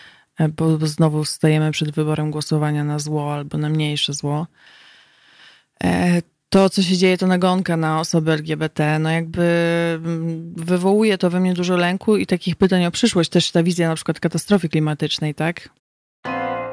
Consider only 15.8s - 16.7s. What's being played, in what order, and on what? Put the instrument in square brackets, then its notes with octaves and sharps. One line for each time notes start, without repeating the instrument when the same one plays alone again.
[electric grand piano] A#1 C6 D#7 [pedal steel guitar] B3 [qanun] C4 [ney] F5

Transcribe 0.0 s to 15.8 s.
e, bo, bo znowu stajemy przed wyborem głosowania na zło albo na mniejsze zło. E, to, co się dzieje, to nagonka na osoby LGBT, no jakby mm, wywołuje to we mnie dużo lęku i takich pytań o przyszłość, też ta wizja na przykład katastrofy klimatycznej, tak?